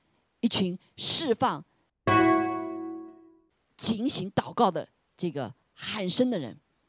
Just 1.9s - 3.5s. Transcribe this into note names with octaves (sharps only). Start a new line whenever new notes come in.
E4 F#4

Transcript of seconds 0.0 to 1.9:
一群释放、